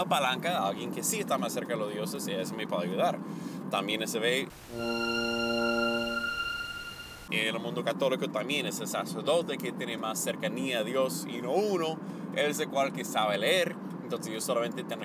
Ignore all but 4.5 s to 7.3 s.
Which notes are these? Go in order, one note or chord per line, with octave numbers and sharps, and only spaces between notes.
A#2 F6